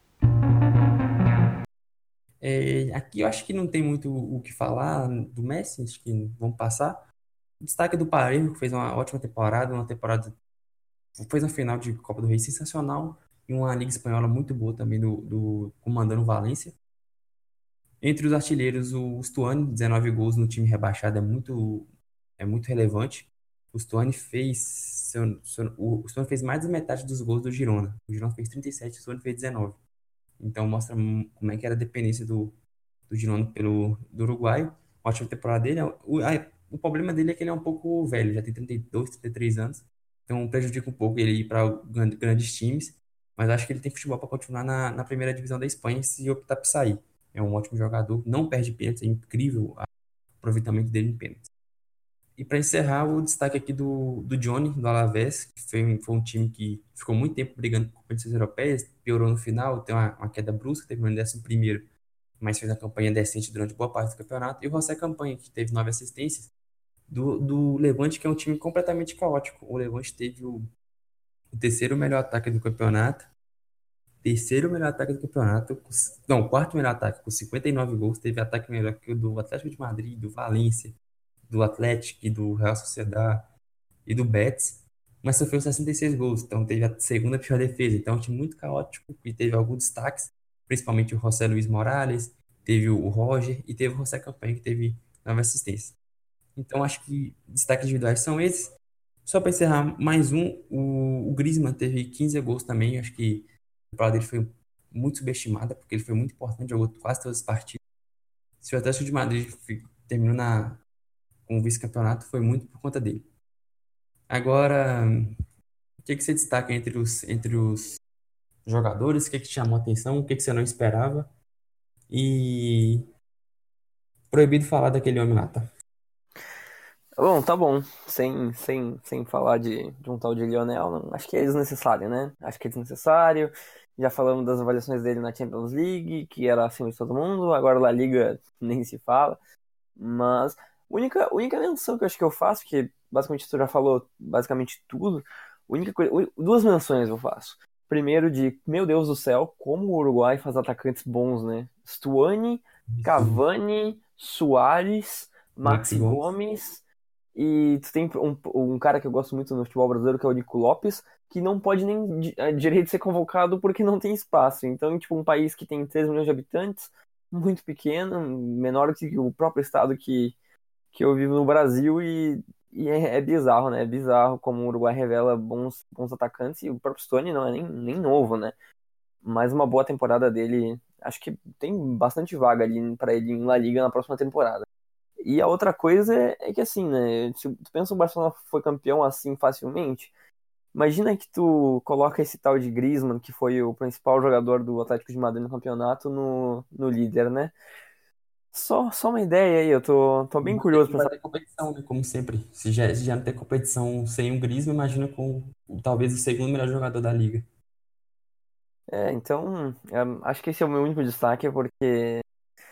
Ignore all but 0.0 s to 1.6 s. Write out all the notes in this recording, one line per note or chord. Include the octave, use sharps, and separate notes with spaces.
A#2 D4
C#4
A#2
D4
A#2
C#4
A#2 C4
F#3
A#2
F3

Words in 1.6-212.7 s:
É, aqui eu acho que não tem muito o que falar do Messi, acho que vamos passar. Destaque do Parejo, que fez uma ótima temporada, uma temporada. Fez uma final de Copa do Rei sensacional e uma Liga Espanhola muito boa também, do, do comandando Valência. Entre os artilheiros, o Stuani, 19 gols no time rebaixado, é muito, é muito relevante. O Stuani fez, seu, seu, o Stuani fez mais da metade dos gols do Girona. O Girona fez 37, o Stuani fez 19. Então mostra como é que era a dependência do, do Girona pelo do Uruguai. Ótima temporada dele. O, a, o problema dele é que ele é um pouco velho, já tem 32, 33 anos. Então prejudica um pouco ele ir para grandes times. Mas acho que ele tem futebol para continuar na, na primeira divisão da Espanha se optar por sair. É um ótimo jogador, não perde pênaltis, é incrível o aproveitamento dele em pênaltis. E para encerrar, o destaque aqui do, do Johnny, do Alavés, que foi, foi um time que ficou muito tempo brigando com competições europeias, piorou no final, tem uma, uma queda brusca, um décimo primeiro, mas fez uma campanha decente durante boa parte do campeonato. E o José Campanha, que teve nove assistências, do, do Levante, que é um time completamente caótico. O Levante teve o, o terceiro melhor ataque do campeonato, terceiro melhor ataque do campeonato, não, quarto melhor ataque, com 59 gols, teve ataque melhor que o do Atlético de Madrid, do Valência, do Atlético do Real Sociedad e do Betis, mas sofreu 66 gols, então teve a segunda pior defesa, então é um time muito caótico e teve alguns destaques, principalmente o José Luiz Morales, teve o Roger e teve o José Campanha, que teve nova assistência. Então acho que destaques individuais são esses. Só para encerrar mais um, o, o Griezmann teve 15 gols também, acho que a temporada dele foi muito subestimada, porque ele foi muito importante, jogou quase todas as partidas. Se o Atlético de Madrid terminou na, com o vice-campeonato, foi muito por conta dele. Agora, o que, que você destaca entre os, entre os jogadores? O que, que te chamou a atenção? O que, que você não esperava? E. Proibido falar daquele homem lá, tá? Bom, tá bom. Sem, sem, sem falar de, de um tal de Lionel, não, acho que é desnecessário, né? Acho que é desnecessário. Já falamos das avaliações dele na Champions League, que era acima de todo mundo. Agora La Liga nem se fala. Mas única, única menção que eu acho que eu faço, que basicamente tu já falou basicamente tudo. Única coisa, duas menções eu faço. Primeiro de, meu Deus do céu, como o Uruguai faz atacantes bons, né? Stuani, Cavani, Soares, Maxi Gomes e tu tem um, um, cara que eu gosto muito no futebol brasileiro, que é o Nico Lopes, que não pode nem é, direito ser convocado porque não tem espaço. Então, tipo, um país que tem 3 milhões de habitantes, muito pequeno, menor que o próprio estado que, que eu vivo no Brasil, e, e é, é, bizarro, né? É bizarro como o Uruguai revela bons, bons atacantes, e o próprio Stone não é nem, nem novo, né? Mas uma boa temporada dele, acho que tem bastante vaga ali para ele em La Liga na próxima temporada. E a outra coisa é, é, que assim, né? Se tu pensa o Barcelona foi campeão assim facilmente, imagina que tu coloca esse tal de Griezmann, que foi o principal jogador do Atlético de Madrid no campeonato, no, no líder, né? Só, só uma ideia aí, eu tô, tô bem curioso pra saber. competição, né? Como sempre. Se já, se já não tem competição sem o Griezmann, imagina com talvez o segundo melhor jogador da liga. É, então, é, acho que esse é o meu único destaque, porque